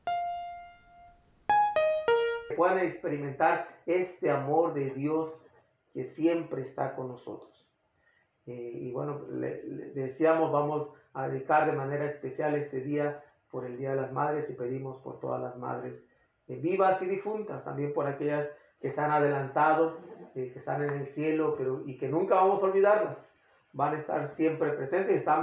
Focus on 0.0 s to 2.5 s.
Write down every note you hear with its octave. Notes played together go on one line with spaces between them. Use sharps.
F5
G#5
D#5
A#4